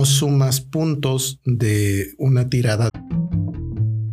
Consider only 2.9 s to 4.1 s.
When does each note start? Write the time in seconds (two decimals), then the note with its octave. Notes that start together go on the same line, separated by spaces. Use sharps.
2.94 C4
3.10 E3 F#3
3.31 G2 E3
3.54 E1 E4
3.76 A2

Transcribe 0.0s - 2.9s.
sumas puntos de una tirada